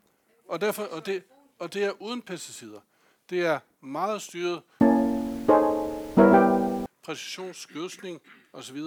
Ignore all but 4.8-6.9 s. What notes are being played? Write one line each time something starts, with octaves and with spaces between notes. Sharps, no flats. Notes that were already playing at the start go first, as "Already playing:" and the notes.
A#3 C#4 E4 A5
D#4 G#4 A4 C5 C#5
G3 B3 E4 A#4 C#5 E5
B3 G4 G5